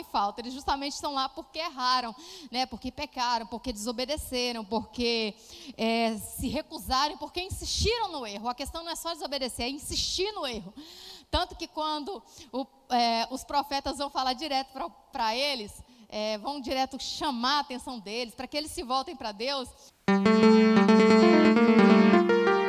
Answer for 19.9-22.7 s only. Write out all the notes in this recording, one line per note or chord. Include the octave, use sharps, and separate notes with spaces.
G3
A3
A3
G3
A3
A3
A3
F4
D#4
A3
A#3
A3
G3
A3
F4
A#4
G4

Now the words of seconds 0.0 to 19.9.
falta. Eles justamente estão lá porque erraram, né, porque pecaram, porque desobedeceram, porque é, se recusaram, porque insistiram no erro. A questão não é só desobedecer, é insistir no erro. Tanto que quando o, é, os profetas vão falar direto para eles, é, vão direto chamar a atenção deles, para que eles se voltem para Deus,